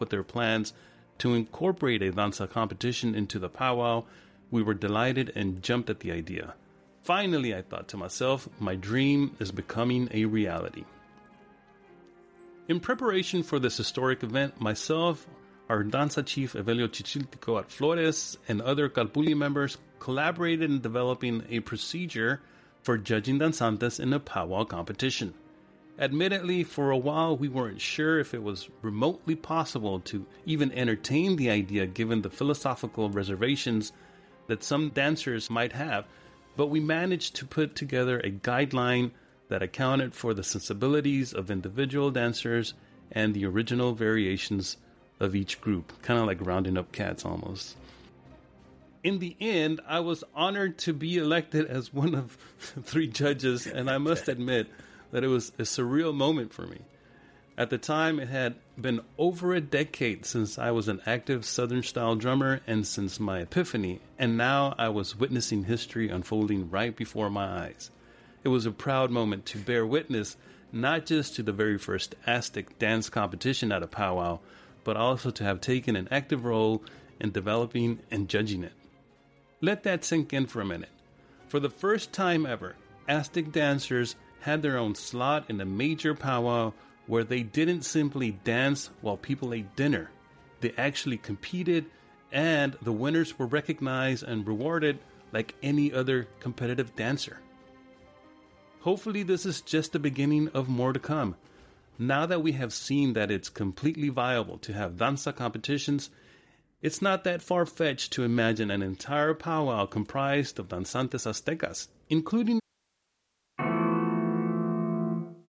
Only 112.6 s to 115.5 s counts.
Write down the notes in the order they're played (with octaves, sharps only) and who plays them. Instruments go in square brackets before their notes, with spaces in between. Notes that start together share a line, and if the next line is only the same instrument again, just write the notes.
[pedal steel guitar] E3 F3 A3 B3 F#4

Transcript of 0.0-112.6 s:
with their plans, to incorporate a danza competition into the powwow, we were delighted and jumped at the idea. Finally, I thought to myself, my dream is becoming a reality. In preparation for this historic event, myself, our danza chief Evelio Chichilticoat Flores, and other Calpulli members collaborated in developing a procedure for judging danzantes in a powwow competition. Admittedly, for a while we weren't sure if it was remotely possible to even entertain the idea given the philosophical reservations that some dancers might have, but we managed to put together a guideline that accounted for the sensibilities of individual dancers and the original variations of each group, kind of like rounding up cats almost. In the end, I was honored to be elected as one of three judges, and I must admit that it was a surreal moment for me. At the time, it had been over a decade since I was an active Southern style drummer and since my epiphany, and now I was witnessing history unfolding right before my eyes. It was a proud moment to bear witness not just to the very first Aztec dance competition at a powwow, but also to have taken an active role in developing and judging it. Let that sink in for a minute. For the first time ever, Aztec dancers had their own slot in a major powwow where they didn't simply dance while people ate dinner. They actually competed, and the winners were recognized and rewarded like any other competitive dancer. Hopefully, this is just the beginning of more to come. Now that we have seen that it's completely viable to have danza competitions, it's not that far fetched to imagine an entire powwow comprised of danzantes aztecas, including